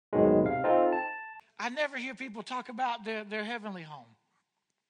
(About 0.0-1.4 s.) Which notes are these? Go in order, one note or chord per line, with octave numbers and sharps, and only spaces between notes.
D2 G#2 B2 D#3 F#3 G#3
C3 F5
C4 D#4 F4 A4
A5